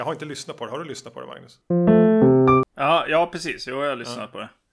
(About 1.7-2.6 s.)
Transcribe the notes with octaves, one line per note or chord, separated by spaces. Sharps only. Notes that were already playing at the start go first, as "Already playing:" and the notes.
Already playing: F3
A3
C3
D6